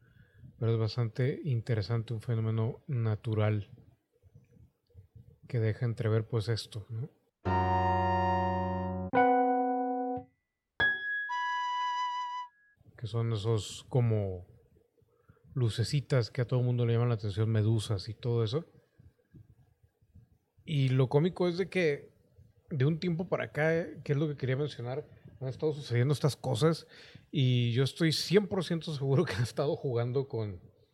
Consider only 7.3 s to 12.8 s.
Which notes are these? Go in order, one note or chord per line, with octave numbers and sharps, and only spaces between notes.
F#2 F4 A#5
C4 B4 F#5
G#6
B5